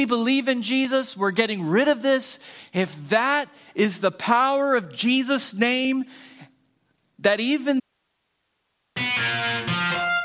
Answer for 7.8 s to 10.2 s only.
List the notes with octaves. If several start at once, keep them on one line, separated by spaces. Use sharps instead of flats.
B3
A#3 F4
F3
C5 F5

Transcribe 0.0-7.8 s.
believe in Jesus, we're getting rid of this. If that is the power of Jesus' name, that even